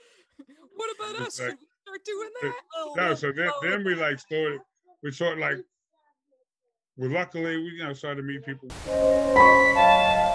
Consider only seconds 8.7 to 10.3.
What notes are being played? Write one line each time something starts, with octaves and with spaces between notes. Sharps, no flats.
C#4 C5 D#5
B5 C#6 B6
F#3 C#5 D#5 F5 A5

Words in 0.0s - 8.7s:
what about It's us? like- Should we start doing that? Oh, no, so then, oh, then we like started, we sort like, well, luckily we you know started to meet people.